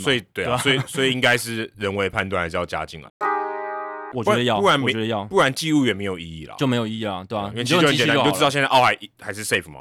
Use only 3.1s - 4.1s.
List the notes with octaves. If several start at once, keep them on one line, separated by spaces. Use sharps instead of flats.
G#3 D#4 G4